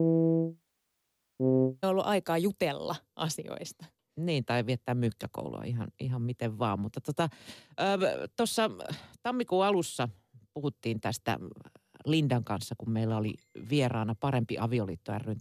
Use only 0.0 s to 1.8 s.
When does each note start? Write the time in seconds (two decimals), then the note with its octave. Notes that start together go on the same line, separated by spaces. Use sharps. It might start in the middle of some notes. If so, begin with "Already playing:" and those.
Already playing: E3
1.40 C3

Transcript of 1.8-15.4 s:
on ollut aikaa jutella asioista. Niin, tai viettää mykkäkoulua ihan, ihan miten vaan. Mutta tuossa tota, tammikuun alussa puhuttiin tästä Lindan kanssa, kun meillä oli vieraana Parempi avioliitto ryn